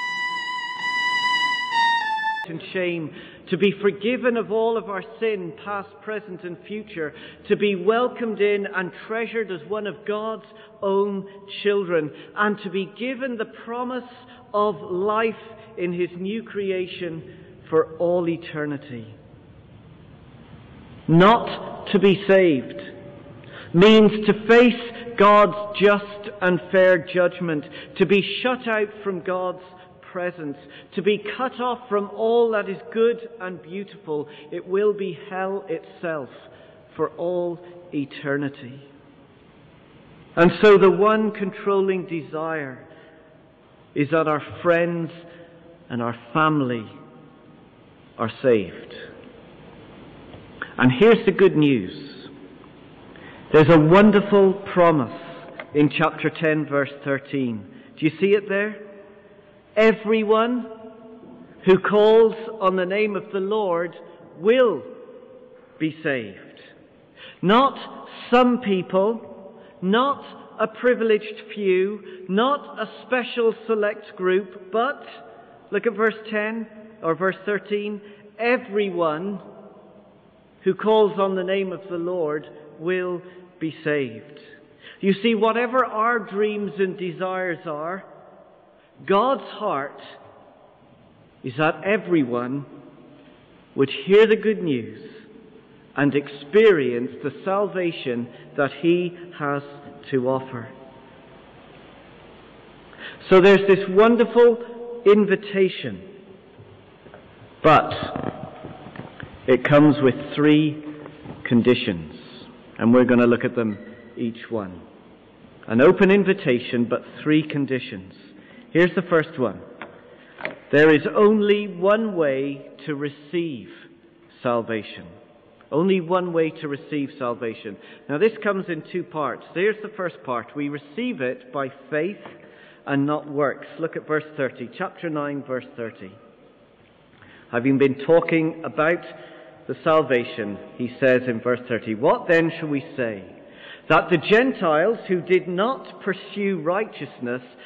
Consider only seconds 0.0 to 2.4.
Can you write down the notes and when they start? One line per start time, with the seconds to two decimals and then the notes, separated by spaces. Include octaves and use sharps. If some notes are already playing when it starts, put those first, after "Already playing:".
Already playing: B5
0.79 B5
1.72 A#5
2.03 A5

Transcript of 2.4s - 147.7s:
and shame, to be forgiven of all of our sin, past, present, and future, to be welcomed in and treasured as one of God's own children, and to be given the promise of life in His new creation for all eternity. Not to be saved means to face God's just and fair judgment, to be shut out from God's presence, to be cut off from all that is good and beautiful. It will be hell itself for all eternity. And so the one controlling desire is that our friends and our family are saved. And here's the good news. There's a wonderful promise in chapter 10, verse 13. Do you see it there? Everyone who calls on the name of the Lord will be saved. Not some people, not a privileged few, not a special select group, but, look at verse 10 or verse 13, everyone who calls on the name of the Lord will be saved. You see, whatever our dreams and desires are, God's heart is that everyone would hear the good news and experience the salvation that He has to offer. So there's this wonderful invitation, but it comes with three conditions, and we're going to look at them each one. An open invitation, but three conditions. Here's the first one. There is only one way to receive salvation. Only one way to receive salvation. Now this comes in two parts. There's the first part. We receive it by faith and not works. Look at verse 30, chapter 9, verse 30. Having been talking about the salvation, he says in verse 30, What then shall we say? That the Gentiles who did not pursue righteousness